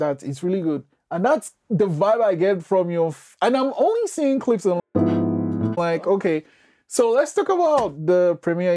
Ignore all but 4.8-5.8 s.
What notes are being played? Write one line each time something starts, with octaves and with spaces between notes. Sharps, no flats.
G#2 F3 B3 E4
A2